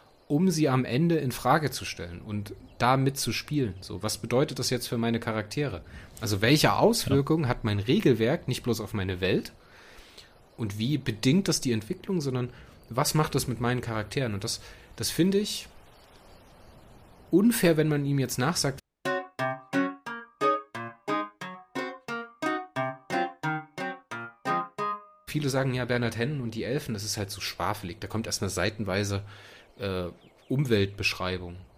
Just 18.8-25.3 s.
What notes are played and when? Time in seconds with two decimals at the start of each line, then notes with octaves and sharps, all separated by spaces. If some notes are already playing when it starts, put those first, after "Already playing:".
19.05 C4 F#4 C#5
19.39 C3
19.73 F#3 C#4 F#4
20.06 A#3
20.41 D#4 G#4 C#5
20.75 A#2
21.08 G#3 D#4 G#4
21.41 F#3
21.75 C4 F#4 C5
22.08 A#3
22.42 D#4 F#4
22.76 C3
23.10 F#3 C4 F4
23.43 D#3
23.78 F#3 C4
24.11 A#2
24.45 F3 G#3 C4
24.78 G#3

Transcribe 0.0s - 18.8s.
um sie am Ende in Frage zu stellen und da mitzuspielen. So, was bedeutet das jetzt für meine Charaktere? Also welche Auswirkungen ja. hat mein Regelwerk nicht bloß auf meine Welt und wie bedingt das die Entwicklung, sondern was macht das mit meinen Charakteren? Und das, das finde ich unfair, wenn man ihm jetzt nachsagt.